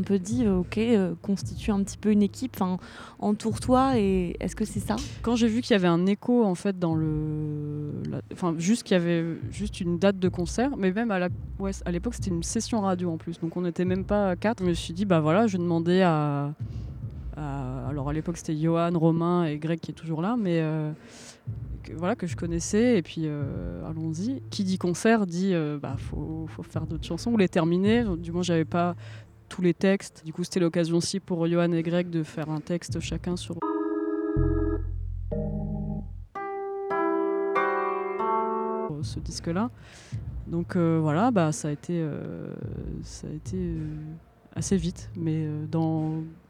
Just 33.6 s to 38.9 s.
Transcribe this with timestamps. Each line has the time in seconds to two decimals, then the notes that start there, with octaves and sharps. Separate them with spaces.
33.62 D#4 E4 G#4
34.37 F1
35.32 D#3 G3 G#3
36.35 G4
36.90 G3 E4
37.55 G3 F#4 C5 D6
38.19 A3